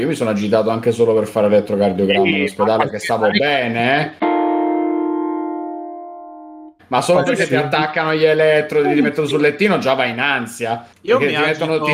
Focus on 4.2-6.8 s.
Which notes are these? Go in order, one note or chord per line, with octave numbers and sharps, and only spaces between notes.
D#4 F4 A4 A#4